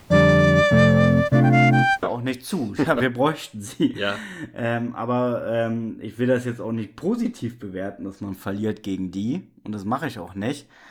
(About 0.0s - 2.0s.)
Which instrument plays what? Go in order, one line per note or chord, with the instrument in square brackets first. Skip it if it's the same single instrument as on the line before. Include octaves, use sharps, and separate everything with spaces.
[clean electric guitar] F2 D3 G3 [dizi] D5
[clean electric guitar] F2 C3 A3 C4
[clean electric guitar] C3 A3 D4 F4 [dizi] D5
[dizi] G5
F5
G5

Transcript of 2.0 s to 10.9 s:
ja auch nicht zu. Ja, wir bräuchten sie. ja. Ähm, aber ähm, ich will das jetzt auch nicht positiv bewerten, dass man verliert gegen die. Und das mache ich auch nicht,